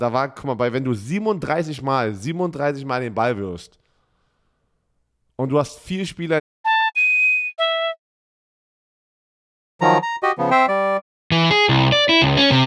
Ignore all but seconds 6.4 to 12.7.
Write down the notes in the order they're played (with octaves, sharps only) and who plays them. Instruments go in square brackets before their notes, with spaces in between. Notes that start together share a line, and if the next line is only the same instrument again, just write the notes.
[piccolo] A5
D#7
E5
[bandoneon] D#3 F3 F#3 A#5
A#5
F#4 G4 D#5
C#3 F3 B3
C4 C5 E5 G5
G3 D5
[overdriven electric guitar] E3
G#4
C2
D5
E4
C#2
C#4
C3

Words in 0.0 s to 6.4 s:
Da war, guck mal, bei, wenn du 37 Mal, 37 Mal den Ball wirst, und du hast vier Spieler